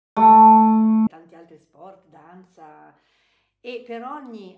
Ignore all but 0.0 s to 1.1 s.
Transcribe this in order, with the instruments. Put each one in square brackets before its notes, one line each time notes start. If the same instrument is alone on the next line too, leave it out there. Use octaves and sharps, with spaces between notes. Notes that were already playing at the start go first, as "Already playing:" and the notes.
[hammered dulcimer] A3